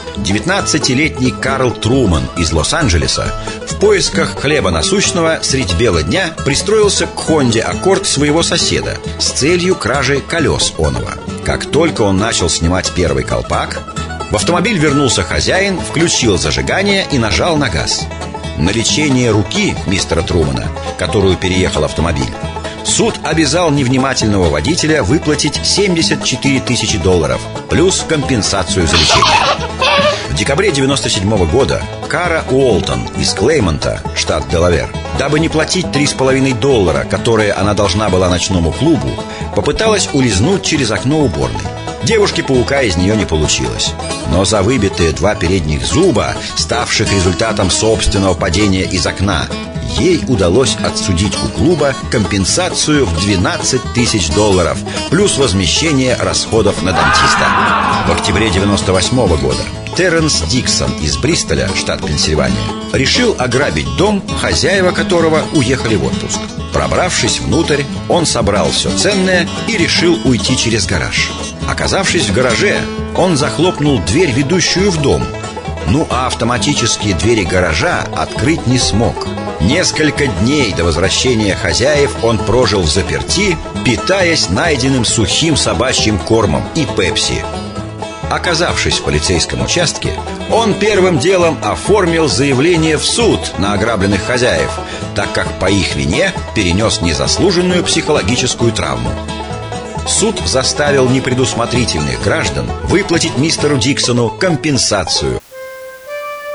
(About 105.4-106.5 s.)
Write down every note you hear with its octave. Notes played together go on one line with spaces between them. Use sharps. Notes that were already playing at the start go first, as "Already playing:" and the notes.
C5
D5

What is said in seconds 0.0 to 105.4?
19-летний Карл Труман из Лос-Анджелеса поисках хлеба насущного средь бела дня пристроился к Хонде Аккорд своего соседа с целью кражи колес оного. Как только он начал снимать первый колпак, в автомобиль вернулся хозяин, включил зажигание и нажал на газ. На лечение руки мистера Трумана, которую переехал автомобиль, Суд обязал невнимательного водителя выплатить 74 тысячи долларов Плюс компенсацию за лечение. В декабре 97 года Кара Уолтон из Клеймонта, штат Делавер Дабы не платить 3,5 доллара, которые она должна была ночному клубу Попыталась улизнуть через окно уборной. Девушки-паука из нее не получилось. Но за выбитые два передних зуба, ставших результатом собственного падения из окна ей удалось отсудить у клуба компенсацию в 12 тысяч долларов плюс возмещение расходов на дантиста. В октябре 98 -го года Терренс Диксон из Бристоля, штат Пенсильвания, решил ограбить дом, хозяева которого уехали в отпуск. Пробравшись внутрь, он собрал все ценное и решил уйти через гараж. Оказавшись в гараже, он захлопнул дверь, ведущую в дом. Ну а автоматические двери гаража открыть не смог– Несколько дней до возвращения хозяев он прожил в заперти, питаясь найденным сухим собачьим кормом и пепси. Оказавшись в полицейском участке, он первым делом оформил заявление в суд на ограбленных хозяев, так как по их вине перенес незаслуженную психологическую травму. Суд заставил непредусмотрительных граждан выплатить мистеру Диксону компенсацию